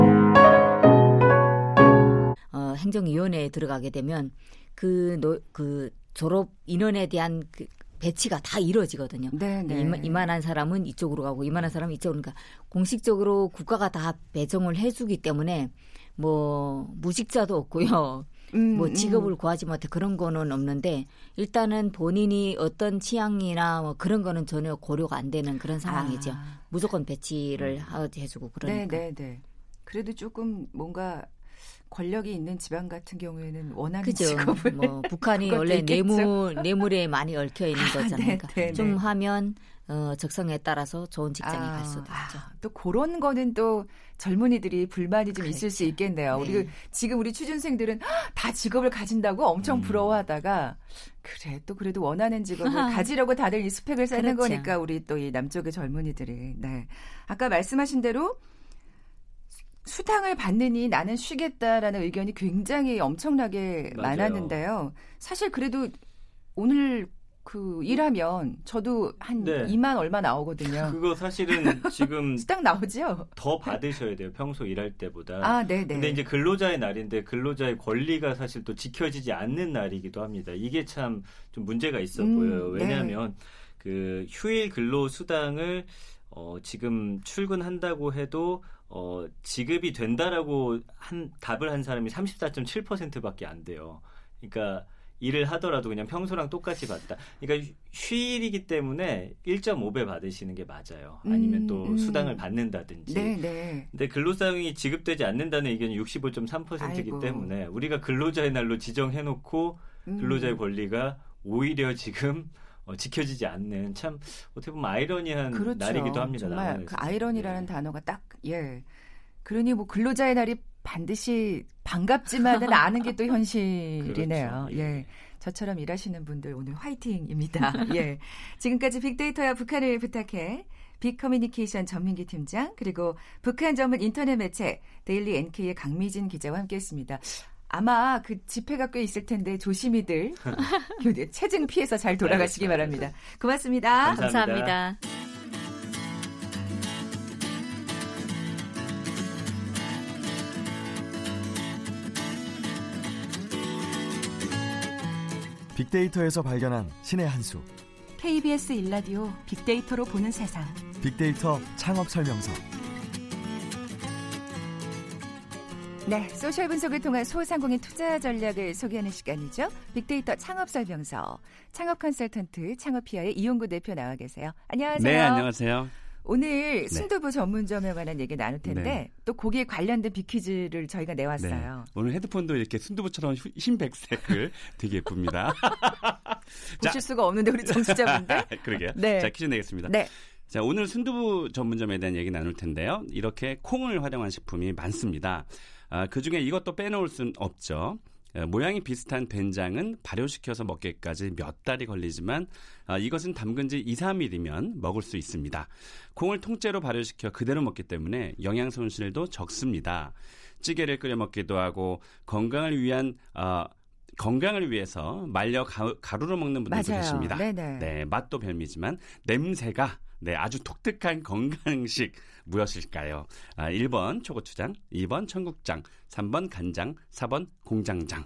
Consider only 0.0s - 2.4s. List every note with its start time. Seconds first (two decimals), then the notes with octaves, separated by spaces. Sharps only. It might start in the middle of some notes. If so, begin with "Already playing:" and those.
Already playing: G#2 D#3 G#3 B3
0.35 C#5
0.44 D#5
0.53 C#5
0.83 B2 G#3 B3 D#5
1.21 B4
1.30 C#5
1.77 C#2 B2 G#3 B3 C#5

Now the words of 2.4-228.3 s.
어 행정위원회에 들어가게 되면 그, 노, 그 졸업 인원에 대한 그 배치가 다 이루어지거든요. 네, 네. 이만, 이만한 사람은 이쪽으로 가고 이만한 사람은 이쪽으로 그러니까 공식적으로 국가가 다 배정을 해주기 때문에 뭐 무직자도 없고요. 음, 뭐 음. 직업을 구하지 못해 그런 거는 없는데 일단은 본인이 어떤 취향이나 뭐 그런 거는 전혀 고려가 안 되는 그런 상황이죠. 아. 무조건 배치를 하- 해주고 그러니까. 네, 네, 네. 그래도 조금 뭔가 권력이 있는 지방 같은 경우에는 원하는 그죠. 직업을 뭐 북한이 원래 있겠죠. 뇌물 뇌물에 많이 얽혀 있는 아, 거잖아요. 네, 그러니까 네, 좀 네. 하면 어, 적성에 따라서 좋은 직장에 아, 갈 수도 있죠. 아, 또 그런 거는 또 젊은이들이 불만이 좀 있을 수 있겠네요. 네. 우리 지금 우리 취준생들은 다 직업을 가진다고 엄청 음. 부러워하다가 그래 또 그래도 원하는 직업을 가지려고 다들 이 스펙을 쌓는 그렇죠. 거니까 우리 또 이 남쪽의 젊은이들이 네 아까 말씀하신 대로 수당을 받느니 나는 쉬겠다라는 의견이 굉장히 엄청나게 맞아요. 많았는데요. 사실 그래도 오늘 그 일하면 저도 한 네. 2만 얼마 나오거든요. 그거 사실은 지금 수당 나오죠? 더 받으셔야 돼요. 평소 일할 때보다. 아, 네, 네. 근데 이제 근로자의 날인데 근로자의 권리가 사실 또 지켜지지 않는 날이기도 합니다. 이게 참 좀 문제가 있어 음, 보여요. 네. 왜냐하면 그 휴일 근로 수당을 어 지금 출근한다고 해도 어 지급이 된다라고 한 답을 한 사람이 34.7%밖에 안 돼요. 그러니까 일을 하더라도 그냥 평소랑 똑같이 받다. 그러니까 휴- 휴일이기 때문에 1.5배 받으시는 게 맞아요. 아니면 음, 또 음. 수당을 받는다든지. 네, 네. 근데 근로사용이 지급되지 않는다는 의견이 65.3%이기 아이고. 때문에 우리가 근로자의 날로 지정해놓고 음. 근로자의 권리가 오히려 지금 어, 지켜지지 않는 참 어떻게 보면 아이러니한 그렇죠. 날이기도 합니다. 정말. 그 아이러니라는 예. 단어가 딱 예. 그러니 뭐 근로자의 날이 반드시 반갑지만은 않은 게또 현실이네요. 그렇죠. 예. 예. 저처럼 일하시는 분들 오늘 화이팅입니다. 예. 지금까지 빅데이터야 북한을 부탁해 빅커뮤니케이션 전민기 팀장 그리고 북한 전문 인터넷 매체 데일리 NK의 강미진 기자와 함께했습니다. 아마 그 집회가 꽤 있을 텐데 조심히들 체증 피해서 잘 돌아가시기 알겠습니다. 바랍니다. 고맙습니다. 감사합니다. 감사합니다. 빅데이터에서 발견한 신의 한 수. KBS 1라디오 빅데이터로 보는 세상. 빅데이터 창업 설명서. 네, 소셜 분석을 통한 소상공인 투자 전략을 소개하는 시간이죠. 빅데이터 창업 설명서. 창업 컨설턴트 창업피아의 이용구 대표 나와 계세요. 안녕하세요. 네, 안녕하세요. 오늘 순두부 전문점에 관한 얘기 나눌 텐데 네. 또 거기에 관련된 빅퀴즈를 저희가 내왔어요. 네. 오늘 헤드폰도 이렇게 순두부처럼 흰- 흰백색을 되게 예쁩니다. 보실 수가 없는데 우리 정치자분들. 그러게요. 네. 자, 퀴즈 내겠습니다. 네. 자, 오늘 순두부 전문점에 대한 얘기 나눌 텐데요. 이렇게 콩을 활용한 식품이 많습니다. 아, 그 중에 이것도 빼놓을 순 없죠. 어, 모양이 비슷한 된장은 발효시켜서 먹기까지 몇 달이 걸리지만 아, 이것은 담근 지 2, 3일이면 먹을 수 있습니다. 콩을 통째로 발효시켜 그대로 먹기 때문에 영양 손실도 적습니다. 찌개를 끓여 먹기도 하고 건강을 위한 어, 건강을 위해서 말려 가, 가루로 먹는 분들도 맞아요. 계십니다. 네네. 네, 맛도 별미지만 냄새가 네, 아주 독특한 건강식 무엇일까요? 아, 1번 초고추장, 2번 청국장, 3번 간장, 4번 공장장.